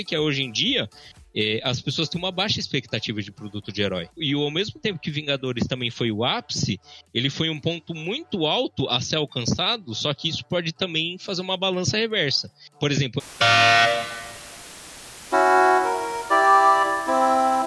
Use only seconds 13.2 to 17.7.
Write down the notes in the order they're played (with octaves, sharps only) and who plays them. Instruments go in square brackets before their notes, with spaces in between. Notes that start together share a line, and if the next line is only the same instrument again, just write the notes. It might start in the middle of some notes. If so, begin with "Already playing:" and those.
[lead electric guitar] D5 F5
[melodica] C#4 E4 F#4
A#4
E4 G4 D5
C4 E4